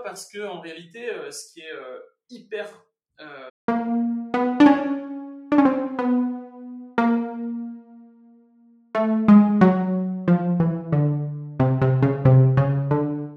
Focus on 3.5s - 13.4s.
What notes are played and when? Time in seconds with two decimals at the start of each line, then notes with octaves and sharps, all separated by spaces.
3.68 A#3
4.34 B3
4.60 D4
4.66 C#4
5.52 D4
5.58 C#4
5.65 C4
5.99 B3
6.98 A#3
8.95 A3
9.28 G#3
9.61 F#3
10.28 F3
10.60 E3
10.92 D3
11.60 C3
11.82 C3
12.02 C#3
12.25 C3
12.57 C#3
12.91 D3